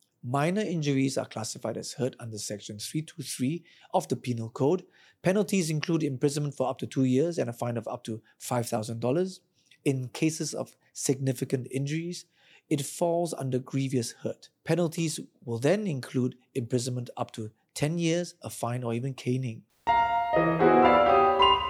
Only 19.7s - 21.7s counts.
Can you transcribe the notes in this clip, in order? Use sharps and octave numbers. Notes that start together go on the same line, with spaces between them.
F5 A#5
E3 D#5
B3 E4 F#4 G#4 C5
D5 F5 B5 E6
G4 C#5 D#6
B5 C6 F7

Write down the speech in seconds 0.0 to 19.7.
Minor injuries are classified as hurt under Section 323 of the Penal Code. Penalties include imprisonment for up to two years and a fine of up to $5,000. In cases of significant injuries, it falls under grievous hurt. Penalties will then include imprisonment up to 10 years, a fine, or even caning.